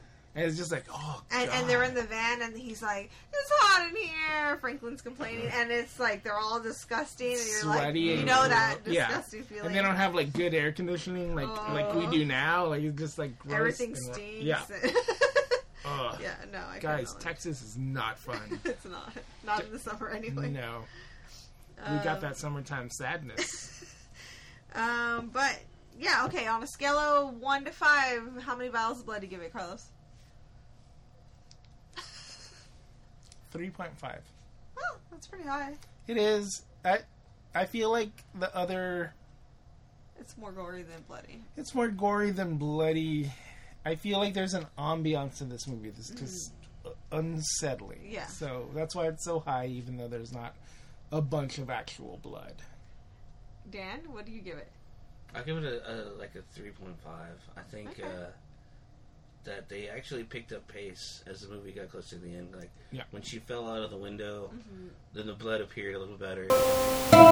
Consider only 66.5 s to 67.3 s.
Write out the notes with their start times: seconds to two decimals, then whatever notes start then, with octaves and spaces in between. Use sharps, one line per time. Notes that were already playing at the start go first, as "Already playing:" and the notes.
Already playing: C4
67.13 E4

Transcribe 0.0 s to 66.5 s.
And it's just like oh, And, and they're in the van, and he's like, "It's hot in here." Franklin's complaining, and it's like they're all disgusting, and you're like, Sweaty you and- know that yeah. disgusting feeling. and they don't have like good air conditioning like like we Oh. do now. Like it's just like gross everything stinks. Yeah. Ugh. yeah, no, I Guys, Texas is not fun. it's not. Not in the summer anyway. no, we got Um, that summertime sadness. Um, but yeah, okay. On a scale of one to five, how many vials of blood do you give it, Carlos? Three point five. Oh, that's pretty high. It is. I I feel like the other. It's more gory than bloody. It's more gory than bloody. I feel like there's an ambiance in this movie that's just unsettling. Mm. Yeah. So that's why it's so high, even though there's not a bunch of actual blood. Dan, what do you give it? I give it a, a like a three point five. I think Okay. uh, that they actually picked up pace as the movie got close to the end. Like Yeah. when she fell out of the window, Mm-hmm. then the blood appeared a little better.